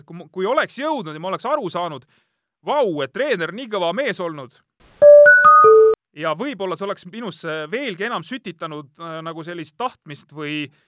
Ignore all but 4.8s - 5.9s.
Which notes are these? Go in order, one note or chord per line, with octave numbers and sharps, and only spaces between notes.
D5
F#6
D#6
A4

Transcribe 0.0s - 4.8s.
et kui, kui oleks jõudnud ja ma oleks aru saanud, vau, et treener nii kõva mees olnud